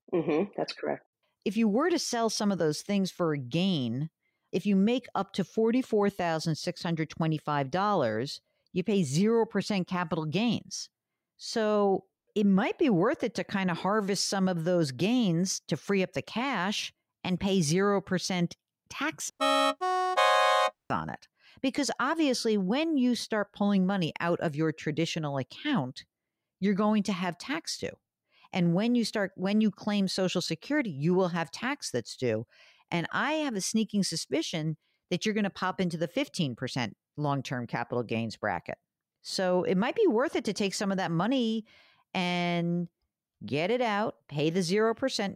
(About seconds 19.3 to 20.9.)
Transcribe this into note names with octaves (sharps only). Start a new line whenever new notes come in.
C#4 D#5 C#6 E6
F#4
C5 C#5 D#5 F#5 G#5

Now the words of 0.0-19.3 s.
Mm-hmm, that's correct. If you were to sell some of those things for a gain, if you make up to forty four thousand six hundred twenty five dollars, you pay zero percent capital gains. So it might be worth it to kind of harvest some of those gains to free up the cash and pay 0% tax